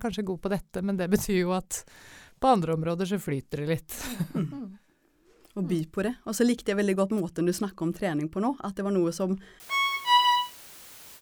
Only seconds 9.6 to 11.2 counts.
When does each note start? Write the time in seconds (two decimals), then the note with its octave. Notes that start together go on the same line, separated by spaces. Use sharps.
9.70 C#6
10.06 B5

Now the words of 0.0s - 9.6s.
kanskje god på dette, men det betyr jo at på andre områder så flyter det litt. Mm. Å by på det. Og så likte jeg veldig godt måten du snakka om trening på nå. At det var noe som